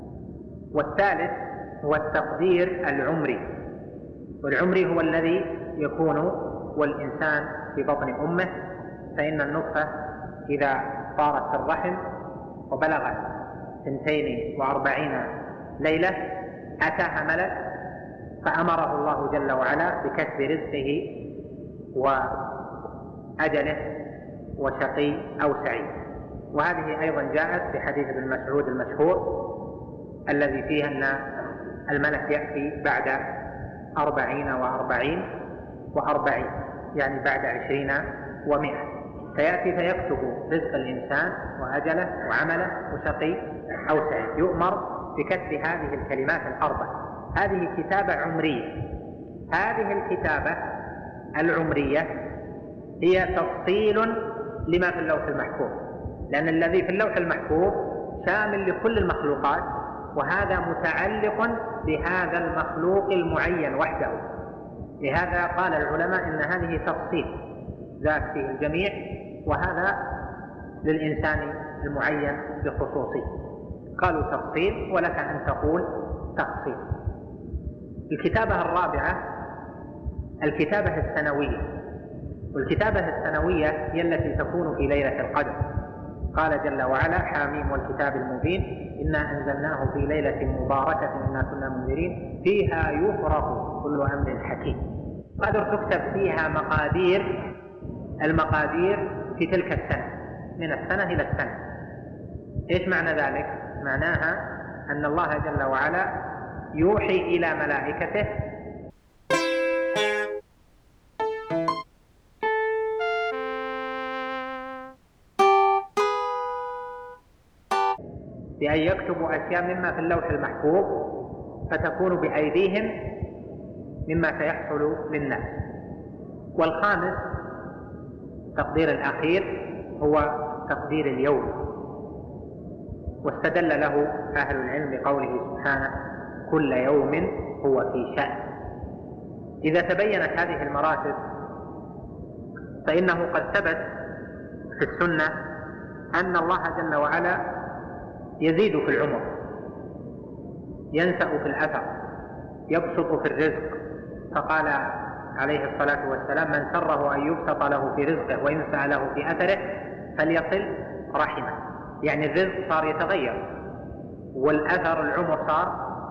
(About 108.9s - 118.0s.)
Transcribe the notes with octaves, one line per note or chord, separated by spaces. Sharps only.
E4 C5
G#3
A4
E3
C6
A4
F5
C4
G4 A5
G#4 B4
G4 B4 A5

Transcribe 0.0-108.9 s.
والثالث هو التقدير العمري. والعمري هو الذي يكون والإنسان في بطن أمه فإن النطفة إذا صارت في الرحم وبلغت اثنتين وأربعين ليلة أتاها ملك فأمره الله جل وعلا بكتب رزقه وأجله وشقي أو سعيد. وهذه أيضا جاءت في حديث ابن مسعود المشهور الذي فيه أن الملك يأتي بعد أربعين وأربعين وأربعين يعني بعد عشرين ومئة. فيأتي فيكتب رزق الإنسان وأجله وعمله وشقي أو سعيد. يؤمر بكتب هذه الكلمات الأربع. هذه كتابة عمرية. هذه الكتابة العمرية هي تفصيل لما في اللوح المحفوظ. لأن الذي في اللوح المحفوظ شامل لكل المخلوقات وهذا متعلق بهذا المخلوق المعين وحده. لهذا قال العلماء إن هذه تفصيل. ذاك فيه الجميع. وهذا للإنسان المعين بخصوصه قالوا تفصيل ولك أن تقول تفصيل الكتابة الرابعة الكتابة السنوية. والكتابة السنوية هي التي تكون في ليلة القدر. قال جل وعلا حاميم والكتاب المبين إنا أنزلناه في ليلة مباركة إنا كنا منذرين. فيها يفرق كل أمر حكيم. قدر تكتب فيها مقادير المقادير في تلك السنة من السنة إلى السنة. إيش معنى ذلك؟ معناها أن الله جل وعلا يوحي إلى ملائكته